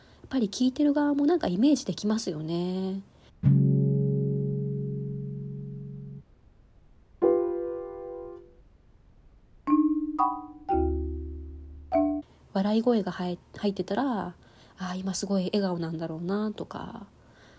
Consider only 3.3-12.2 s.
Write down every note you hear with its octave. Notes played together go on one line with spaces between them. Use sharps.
C#3 F#3 G#3
F4 G4 B4
D4 D#4
F#5 G5 B5 C#6 D#6
D2 E4 F#4 G5
D4 E5 F#5